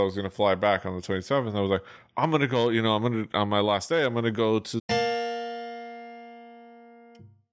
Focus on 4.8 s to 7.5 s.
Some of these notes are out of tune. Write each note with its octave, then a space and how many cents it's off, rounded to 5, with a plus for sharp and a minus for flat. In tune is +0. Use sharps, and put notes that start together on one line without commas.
A#3 +10 A5 +15